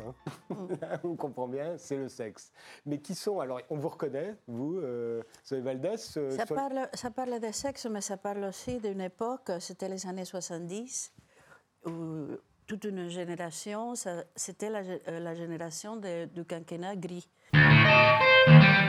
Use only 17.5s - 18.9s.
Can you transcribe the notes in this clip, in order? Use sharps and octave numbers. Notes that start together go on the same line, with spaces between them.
D2
A2
D#5 A5
C5
D#2
G3